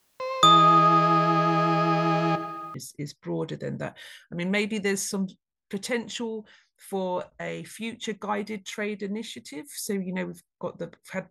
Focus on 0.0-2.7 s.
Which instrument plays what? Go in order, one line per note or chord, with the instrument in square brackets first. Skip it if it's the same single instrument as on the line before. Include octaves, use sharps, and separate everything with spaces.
[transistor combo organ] C5
[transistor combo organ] E3 G#4 D#5 [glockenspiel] D#6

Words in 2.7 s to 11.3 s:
is, is broader than that. I mean, maybe there's some potential for a future guided trade initiative. So, you know, we've got the had